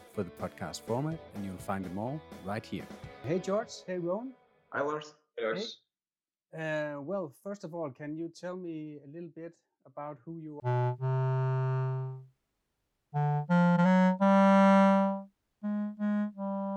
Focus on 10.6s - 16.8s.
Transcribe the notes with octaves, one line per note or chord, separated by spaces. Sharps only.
B2
C3
D3
F3
F3
F#3
G3
G#3
G#3
G3